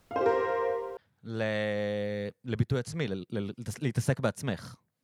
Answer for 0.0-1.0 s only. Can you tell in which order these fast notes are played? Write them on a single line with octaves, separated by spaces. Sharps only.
F5 C5 G4 A#4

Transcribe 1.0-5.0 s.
ל, לביטוי עצמי, ל, ל, להתעסק בעצמך.